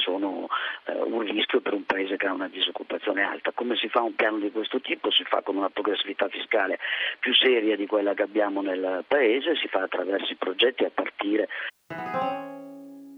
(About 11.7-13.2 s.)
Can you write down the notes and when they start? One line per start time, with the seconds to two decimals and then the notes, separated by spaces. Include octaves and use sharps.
11.90 E3
11.98 B3
12.06 G#4
12.14 C4
12.21 C#4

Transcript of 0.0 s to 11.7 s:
sono eh, un rischio per un Paese che ha una disoccupazione alta. Come si fa un piano di questo tipo? Si fa con una progressività fiscale più seria di quella che abbiamo nel Paese, si fa attraverso i progetti partire